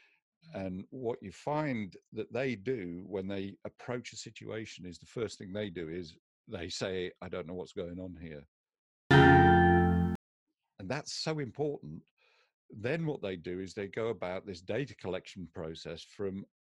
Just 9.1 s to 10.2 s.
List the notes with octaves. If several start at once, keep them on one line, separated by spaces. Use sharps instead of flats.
F2 C#3 A3 F4 G5 A#5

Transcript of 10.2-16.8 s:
And that's so important. Then what they do is they go about this data collection process from